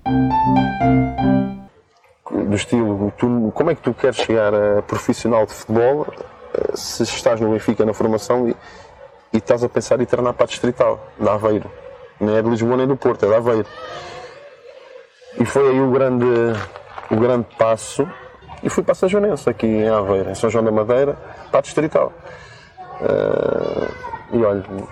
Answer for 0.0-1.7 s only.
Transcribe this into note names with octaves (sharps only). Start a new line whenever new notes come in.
C2 G5
A5
C3 G3
G5
C2 F5
C3 G5
G3